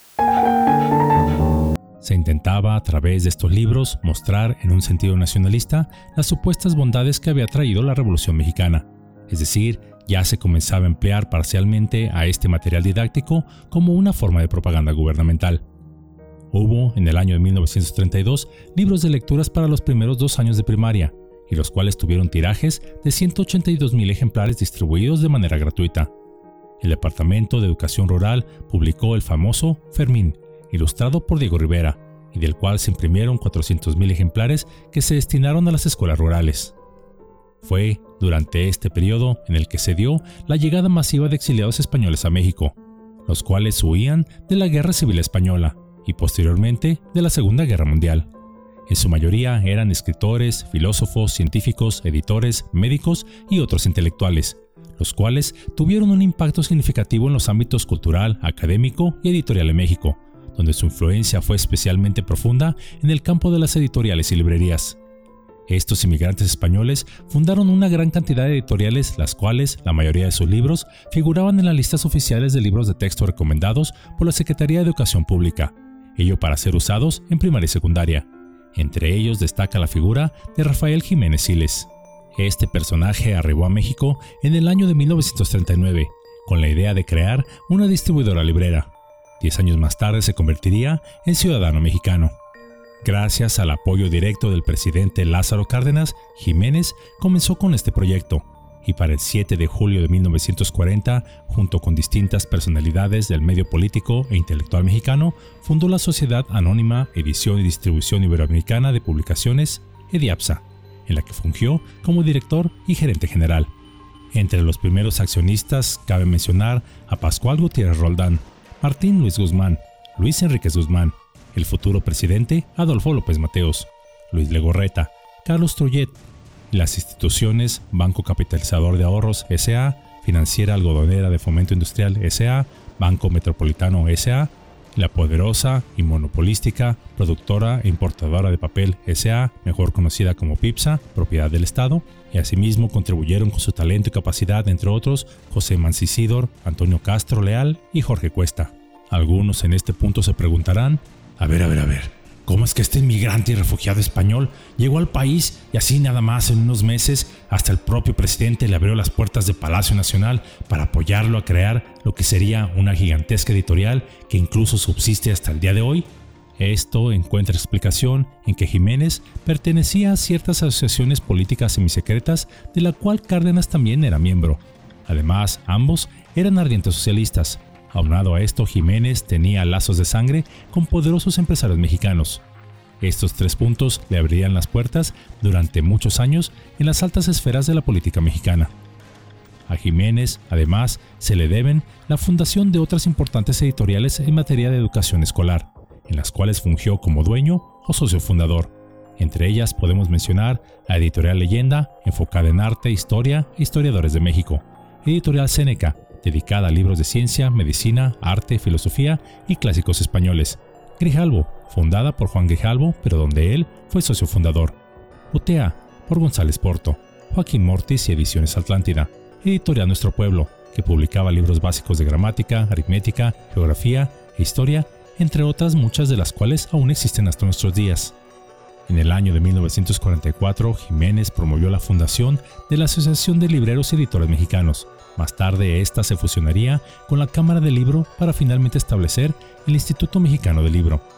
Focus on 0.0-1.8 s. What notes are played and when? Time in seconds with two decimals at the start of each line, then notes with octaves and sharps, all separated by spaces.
0.19 A#3 G#5
0.28 G5
0.37 F#5
0.43 A#3 G5
0.67 D3 G#5
0.91 D3 A5
1.00 A#5
1.10 A5
1.15 D#2
1.40 D#2